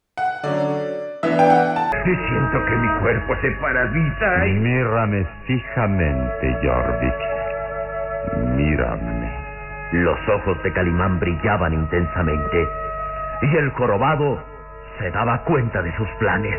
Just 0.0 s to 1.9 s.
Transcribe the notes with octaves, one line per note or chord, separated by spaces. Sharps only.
F#5
D3 F#3 C#4 D5
E3 B3 D4 E5
G5
F#5
A5